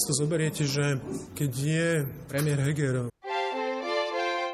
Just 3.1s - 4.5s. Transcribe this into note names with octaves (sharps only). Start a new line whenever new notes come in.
G4 C5 F5 A5
C4 A4 C5
F4 A4 D5
F4 C5 G5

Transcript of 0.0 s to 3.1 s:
to zoberiete, že keď je premiér Heger